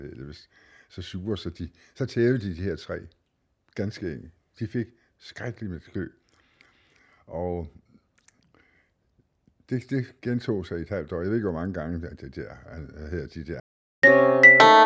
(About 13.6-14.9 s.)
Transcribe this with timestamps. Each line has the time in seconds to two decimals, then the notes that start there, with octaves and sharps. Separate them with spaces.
14.03 C3 C#4 A#6
14.43 B6
14.60 A3 A#3 D#4